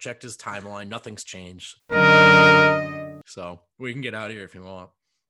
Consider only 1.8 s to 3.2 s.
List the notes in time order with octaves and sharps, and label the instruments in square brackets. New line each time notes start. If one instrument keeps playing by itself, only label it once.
[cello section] F#2 D3 D#5 [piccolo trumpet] A#4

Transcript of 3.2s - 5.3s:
So we can get out of here if you want.